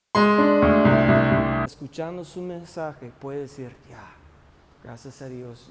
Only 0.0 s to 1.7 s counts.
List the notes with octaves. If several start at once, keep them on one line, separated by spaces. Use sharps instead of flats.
G#3 C6
D4
D2
C2
C2
C2